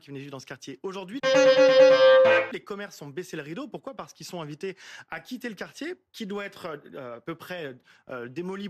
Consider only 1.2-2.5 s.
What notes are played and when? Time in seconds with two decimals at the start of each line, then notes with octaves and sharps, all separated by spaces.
1.23 C4
1.34 C#4
1.45 C4
1.57 C#4
1.68 C4
1.79 C#4
1.90 C3 C4
2.24 A2 A3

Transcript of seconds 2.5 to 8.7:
les commerces ont baissé le rideau. Pourquoi? Parce qu'ils sont invités à quitter le quartier, qui doit être à peu près démoli